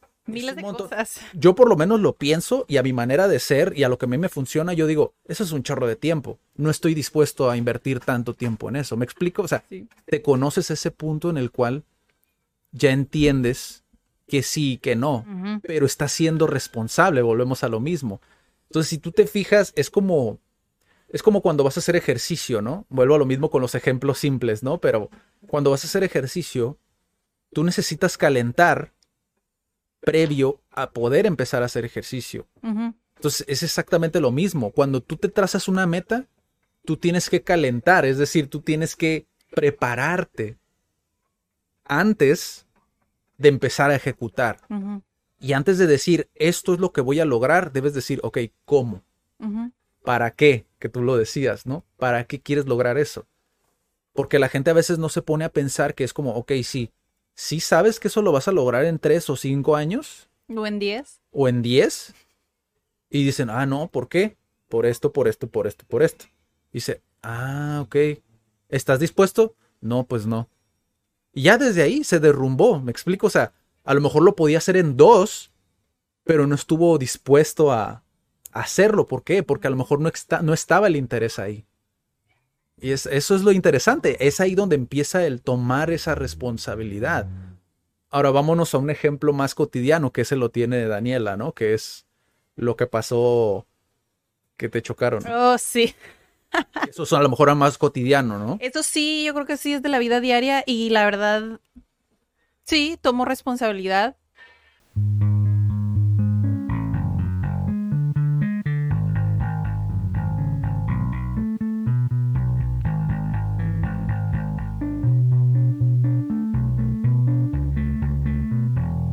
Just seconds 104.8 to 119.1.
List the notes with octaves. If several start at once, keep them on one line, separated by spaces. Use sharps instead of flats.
G#2
G#2
G#3
G#2
G#2
G#3
C#4
A1
F#1
F#2
F#1
G#3
D3
D3
G#3
D3
G#1
G#1
G#1
G#1
F#2
G#1
C#3
G#1
B1
B1
A3
A3
B2
B2
B1
B1
G#1
G#1
G#1
E3
G#1
G#1
G#1
G#1
D4
B2
B2
D4
B2
D4
A3
B1
A3
B2
D4
C#2
A3
C#2
A3
B2
E1